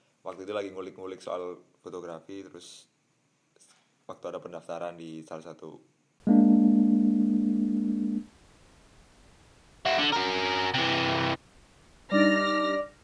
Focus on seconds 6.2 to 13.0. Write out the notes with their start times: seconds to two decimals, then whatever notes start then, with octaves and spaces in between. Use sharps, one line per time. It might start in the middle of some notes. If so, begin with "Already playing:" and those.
6.27 G#3 A#3 D4
9.85 E4 F#4
9.98 D3
10.12 F#4 A#4
10.74 C3 E3
12.11 G3 D4 D#4 D5 F6 A#6